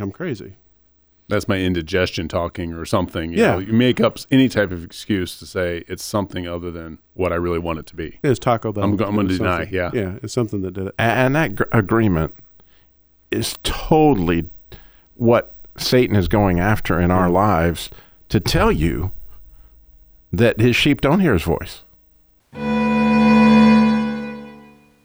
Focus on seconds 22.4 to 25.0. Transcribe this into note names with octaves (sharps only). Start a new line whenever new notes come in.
D2 B4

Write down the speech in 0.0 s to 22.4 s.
I'm crazy. That's my indigestion talking or something. You Yeah. know, you make up any type of excuse to say it's something other than what I really want it to be. It's Taco Bell. I'm I'm gonna deny, something- yeah. yeah, it's something that did it. and that gr- agreement is totally what Satan is going after in our lives to tell you that his sheep don't hear his voice,